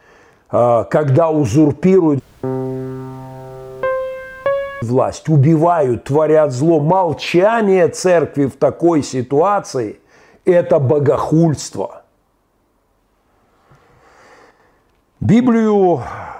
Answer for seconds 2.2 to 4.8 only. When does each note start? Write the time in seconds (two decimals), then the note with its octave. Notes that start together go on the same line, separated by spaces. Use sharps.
2.43 C3
3.83 C5
4.46 C#5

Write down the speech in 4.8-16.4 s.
власть, убивают, творят зло, молчание церкви в такой ситуации– это богохульство– Библию